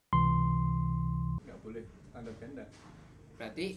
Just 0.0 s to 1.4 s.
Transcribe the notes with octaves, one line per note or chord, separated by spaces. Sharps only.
C#2 C3 E3 C6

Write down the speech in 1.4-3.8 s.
nggak boleh standar ganda. Berarti